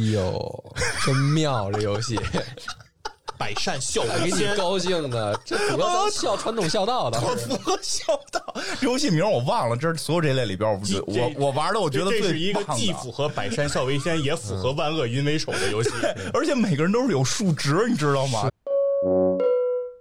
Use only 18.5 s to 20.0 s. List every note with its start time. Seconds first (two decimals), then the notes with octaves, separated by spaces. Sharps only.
18.67 C#5
19.03 F#2
19.40 B4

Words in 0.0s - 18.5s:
呦，真妙这游戏，百善孝为先。高兴的，这符合咱孝传统孝道的。我 符合孝道。游戏名我忘了，这是所有这类里边，我这我我玩的，我觉得最这是一个既符合百善孝为先，也符合万恶淫为首的游戏。而且每个人都是有数值，你知道吗？